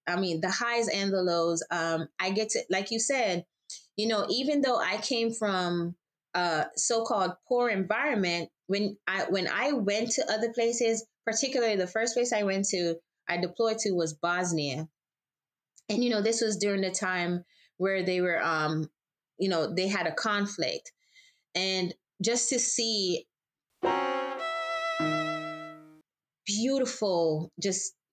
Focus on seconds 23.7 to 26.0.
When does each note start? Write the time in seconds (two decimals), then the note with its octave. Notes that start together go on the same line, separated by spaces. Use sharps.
23.83 C4 C#4 F#4 C5 A#5
24.39 E5
25.00 D#3